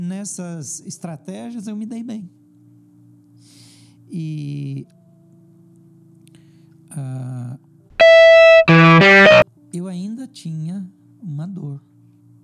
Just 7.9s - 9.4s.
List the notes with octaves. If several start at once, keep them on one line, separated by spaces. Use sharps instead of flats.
E5
E3
G3
B1 D#5